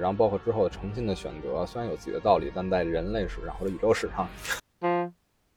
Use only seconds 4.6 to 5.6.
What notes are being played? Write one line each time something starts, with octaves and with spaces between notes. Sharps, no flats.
F3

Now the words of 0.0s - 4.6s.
然后包括之后的诚信的选择，虽然有自己的道理，但在人类史上或者宇宙史上，